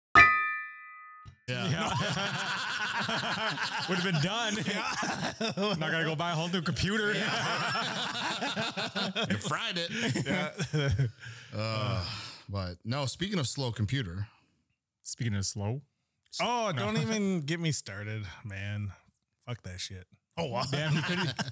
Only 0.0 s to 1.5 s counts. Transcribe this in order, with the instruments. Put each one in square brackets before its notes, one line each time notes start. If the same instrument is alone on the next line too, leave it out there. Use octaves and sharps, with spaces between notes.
[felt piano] D#6 A6 B6 D7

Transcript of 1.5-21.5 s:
yeah, yeah. Would have been done. I'm not gonna go buy a whole new computer. you fried it Uh, but no speaking of slow computer Speaking of slow, Oh, don't even get me started, man. Fuck that shit. Oh wow. damn, he couldn't.